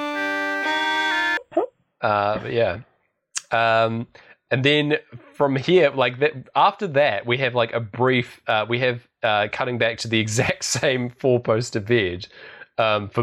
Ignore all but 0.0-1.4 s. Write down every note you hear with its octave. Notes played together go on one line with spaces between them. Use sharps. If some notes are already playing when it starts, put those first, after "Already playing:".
Already playing: D4
G4
D#4
F4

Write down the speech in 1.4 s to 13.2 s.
but yeah. Um, and then from here, like that, after that, we have like a brief. Uh, we have uh, cutting back to the exact same four poster bed um, for